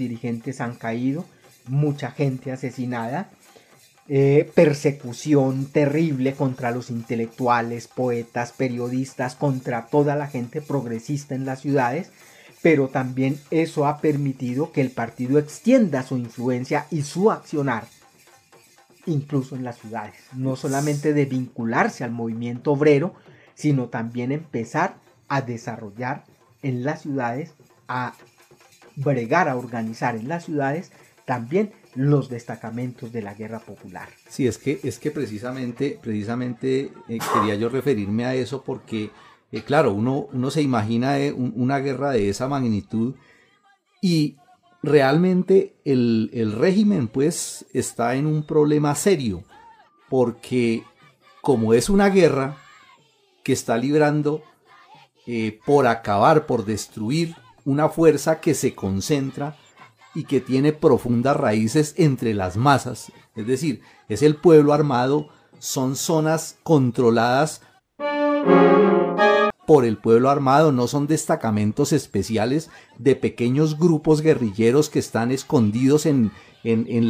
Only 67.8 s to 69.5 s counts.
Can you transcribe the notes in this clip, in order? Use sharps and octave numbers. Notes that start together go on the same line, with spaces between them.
D4 D5
F3 G3 C#4 F#4 G#4
F3
A3 G#4 D5 D#5 G#5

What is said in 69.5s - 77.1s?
por el pueblo armado, no son destacamentos especiales de pequeños grupos guerrilleros que están escondidos en, en,